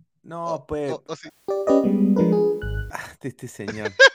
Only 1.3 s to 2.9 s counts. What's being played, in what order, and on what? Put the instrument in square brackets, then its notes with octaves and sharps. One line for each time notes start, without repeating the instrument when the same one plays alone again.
[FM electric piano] G4 D5
C#4 G4 B4 D5 D#5
G3 G#3 B3
F3 G#3 D4 A#4 B4
G#4
G#1 F#6